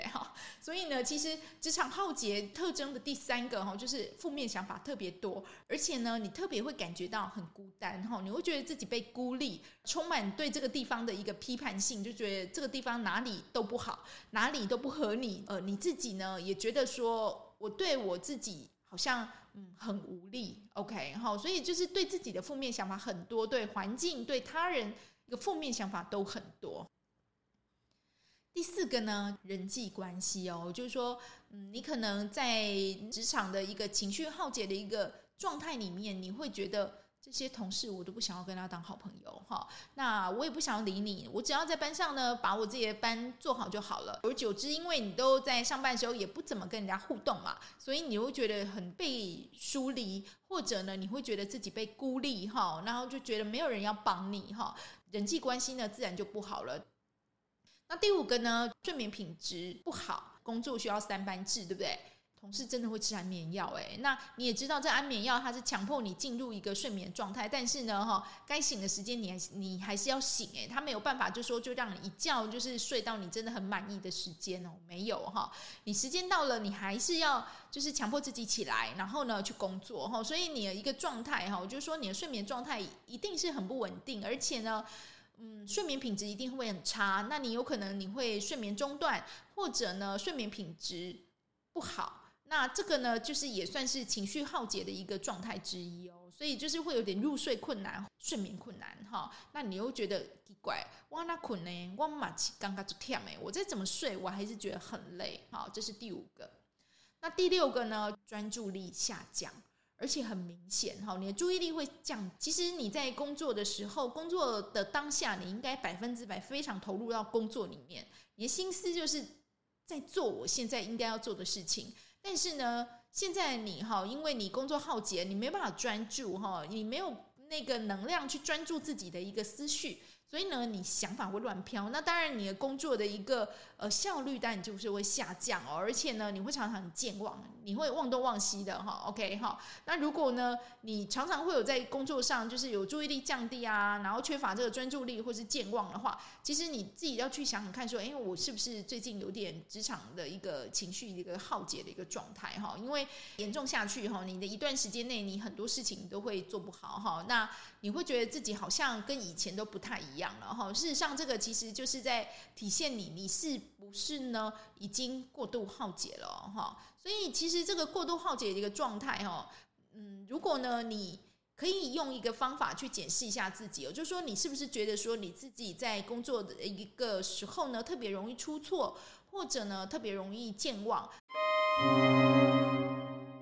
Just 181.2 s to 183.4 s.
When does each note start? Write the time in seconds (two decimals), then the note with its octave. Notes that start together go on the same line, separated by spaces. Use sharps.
181.32 D#5 C6
181.81 C3 C#4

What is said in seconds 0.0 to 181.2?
哈，所以呢，其实职场浩劫特征的第三个哈，就是负面想法特别多，而且呢，你特别会感觉到很孤单，哈，你会觉得自己被孤立，充满对这个地方的一个批判性，就觉得这个地方哪里都不好，哪里都不合你，呃，你自己呢也觉得说我对我自己。好像嗯很无力，OK 好，所以就是对自己的负面想法很多，对环境、对他人 一个负面想法都很多。第四个呢，人际关系哦，就是说，嗯，你可能在职场的一个情绪耗竭的一个状态里面，你会觉得这些同事我都不想要跟他当好朋友哈，那我也不想要理你，我只要在班上呢把我自己的班做好就好了。久而久之，因为你都在上班的时候也不怎么跟人家互动嘛，所以你会觉得很被疏离，或者呢你会觉得自己被孤立哈，然后就觉得没有人要帮你哈，人际关系呢自然就不好了。那第五个呢，睡眠品质不好，工作需要三班制，对不对？同事真的会吃安眠药诶，那你也知道这安眠药它是强迫你进入一个睡眠状态，但是呢，哈，该醒的时间你还你还是要醒诶，它没有办法就说就让你一觉就是睡到你真的很满意的时间哦，没有哈，你时间到了你还是要就是强迫自己起来，然后呢去工作哈，所以你的一个状态哈，我就说你的睡眠状态一定是很不稳定，而且呢，嗯，睡眠品质一定会很差，那你有可能你会睡眠中断，或者呢睡眠品质不好。那这个呢，就是也算是情绪耗竭的一个状态之一哦，所以就是会有点入睡困难、睡眠困难哈。那你又觉得奇怪，哇，那困呢？我马起刚刚就跳没，我再怎么睡，我还是觉得很累。好，这是第五个。那第六个呢？专注力下降，而且很明显哈，你的注意力会降。其实你在工作的时候，工作的当下，你应该百分之百非常投入到工作里面，你的心思就是在做我现在应该要做的事情。但是呢，现在你哈，因为你工作耗竭，你没办法专注哈，你没有那个能量去专注自己的一个思绪。所以呢，你想法会乱飘，那当然你的工作的一个呃效率当然就是会下降哦，而且呢，你会常常健忘，你会忘东忘西的哈。OK 哈，那如果呢，你常常会有在工作上就是有注意力降低啊，然后缺乏这个专注力或是健忘的话，其实你自己要去想想看，说，哎，我是不是最近有点职场的一个情绪一个耗竭的一个状态哈？因为严重下去哈，你的一段时间内你很多事情都会做不好哈，那你会觉得自己好像跟以前都不太一样。了哈，事实上，这个其实就是在体现你，你是不是呢？已经过度耗竭了哈。所以，其实这个过度耗竭的一个状态哈，嗯，如果呢，你可以用一个方法去检视一下自己哦，就是说，你是不是觉得说你自己在工作的一个时候呢，特别容易出错，或者呢，特别容易健忘？